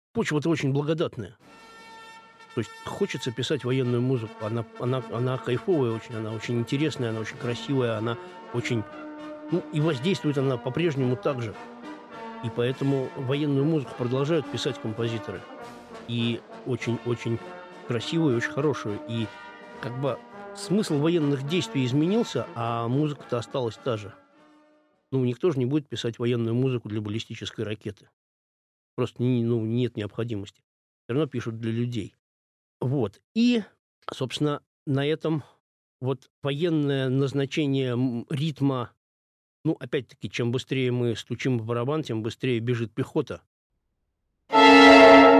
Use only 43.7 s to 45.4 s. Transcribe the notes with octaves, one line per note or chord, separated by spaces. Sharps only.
C#4 A4 A#4 E5 F5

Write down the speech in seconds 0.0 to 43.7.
почва-то очень благодатная. То есть хочется писать военную музыку. Она, она, она кайфовая очень, она очень интересная, она очень красивая, она очень... Ну, и воздействует она по-прежнему так же. И поэтому военную музыку продолжают писать композиторы. И очень-очень красивую и очень хорошую. И как бы смысл военных действий изменился, а музыка-то осталась та же. Ну, никто же не будет писать военную музыку для баллистической ракеты. Просто ну, нет необходимости. Все равно пишут для людей. Вот. И, собственно, на этом вот военное назначение ритма, ну, опять-таки, чем быстрее мы стучим в барабан, тем быстрее бежит пехота.